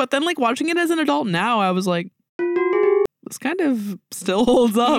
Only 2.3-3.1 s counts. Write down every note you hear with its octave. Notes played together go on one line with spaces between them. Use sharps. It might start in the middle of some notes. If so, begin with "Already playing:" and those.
F4
F#4
G#4
G4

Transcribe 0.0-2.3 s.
But then like watching it as an adult now, I was like,